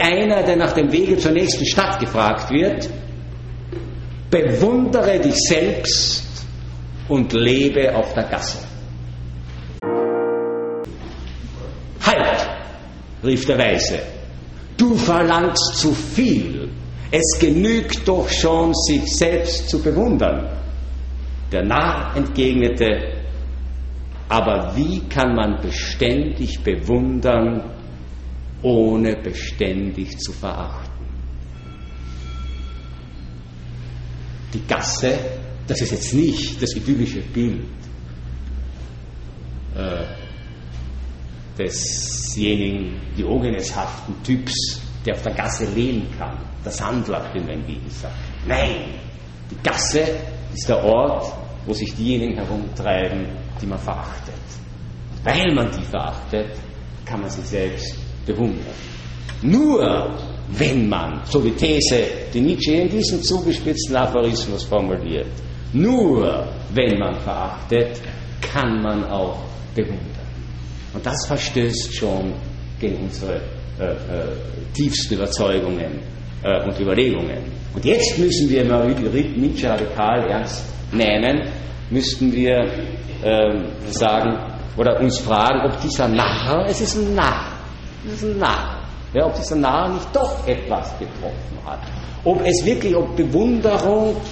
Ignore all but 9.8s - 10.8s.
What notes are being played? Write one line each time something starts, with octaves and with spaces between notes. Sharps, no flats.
A#1 A#2 F3 A#3 D#4 A#4
G4
A#4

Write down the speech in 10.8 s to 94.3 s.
Halt, rief der Weise, du verlangst zu viel, es genügt doch schon, sich selbst zu bewundern. Der Narr entgegnete, aber wie kann man beständig bewundern, ohne beständig zu verachten? Die Gasse, das ist jetzt nicht das idyllische Bild äh, desjenigen diogeneshaften Typs, der auf der Gasse leben kann, der Sandler, wie man in Wien sagt. Nein, die Gasse ist der Ort, wo sich diejenigen herumtreiben, die man verachtet. Weil man die verachtet, kann man sich selbst bewundern. Nur wenn man, so die These, die Nietzsche in diesem zugespitzten Aphorismus formuliert, nur wenn man verachtet, kann man auch bewundern. Und das verstößt schon gegen unsere äh, äh, tiefsten Überzeugungen äh, und Überlegungen. Und jetzt müssen wir mal Nietzsche radikal ernst nehmen, müssten wir ähm, sagen oder uns fragen, ob dieser Narr, es ist ein Narr, es ist ein Narr, ja, ob dieser Narr nicht doch etwas getroffen hat. Ob es wirklich, ob Bewunderung